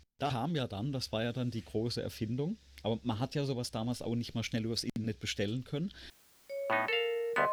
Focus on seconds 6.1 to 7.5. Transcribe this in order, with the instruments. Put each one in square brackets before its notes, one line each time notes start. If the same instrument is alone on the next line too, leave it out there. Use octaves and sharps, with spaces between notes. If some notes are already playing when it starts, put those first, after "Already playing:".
[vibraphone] C#5
[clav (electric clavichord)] A2 B3 D#4
[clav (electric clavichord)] A4 F5 [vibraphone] A#4
[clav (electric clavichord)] D2 G3 B3 [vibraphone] D#5 C6